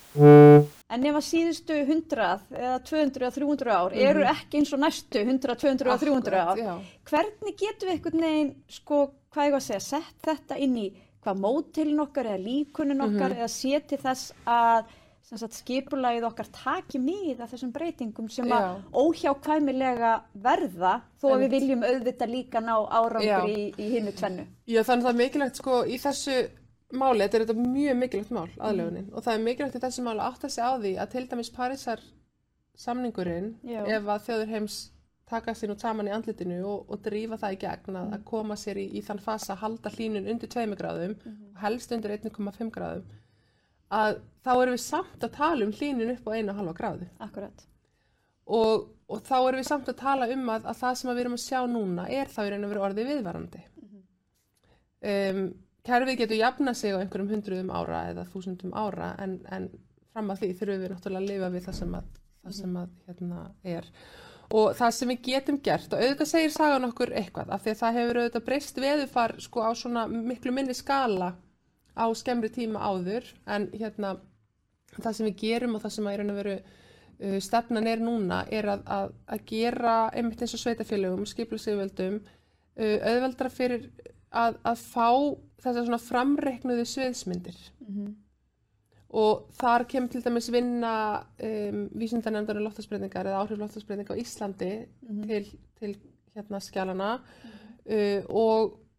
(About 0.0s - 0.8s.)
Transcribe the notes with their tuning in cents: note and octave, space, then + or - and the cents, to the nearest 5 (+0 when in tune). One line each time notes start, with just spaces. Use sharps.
D3 +5